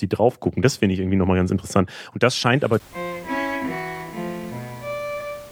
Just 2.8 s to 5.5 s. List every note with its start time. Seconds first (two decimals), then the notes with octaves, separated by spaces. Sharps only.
2.93 F3 C5
3.25 C#4 E4
3.65 E3 F#4
4.11 F3 A3
4.52 B2
4.82 D5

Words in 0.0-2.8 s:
sie drauf gucken. Das finde ich irgendwie nochmal ganz interessant. Und das scheint aber